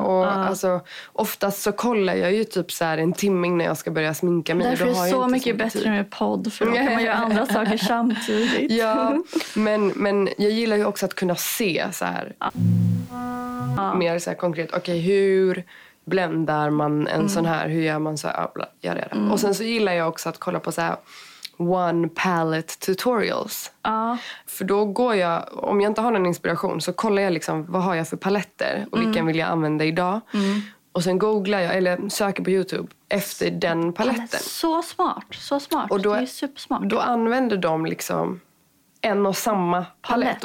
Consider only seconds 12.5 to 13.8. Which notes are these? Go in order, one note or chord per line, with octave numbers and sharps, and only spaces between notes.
A2 F3 B3
B3
C3